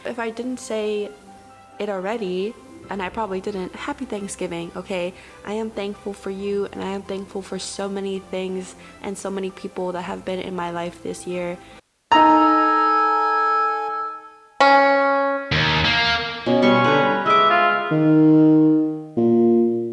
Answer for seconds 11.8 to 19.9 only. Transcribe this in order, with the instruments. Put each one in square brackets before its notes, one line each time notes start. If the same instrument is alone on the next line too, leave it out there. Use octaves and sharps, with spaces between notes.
[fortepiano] D#4 A#5 [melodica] A4 G#5
[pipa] C#4
[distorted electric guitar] D#2
A#3
[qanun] B2 [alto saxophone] C#4
[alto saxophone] G3 [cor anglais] C#4 [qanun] C6 C#6
[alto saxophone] D3 [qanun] B4 A#5
[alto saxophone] G3
[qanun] G#3 D6 [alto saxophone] D#5 [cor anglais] E5
[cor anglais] F4
[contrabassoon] D#3
A#2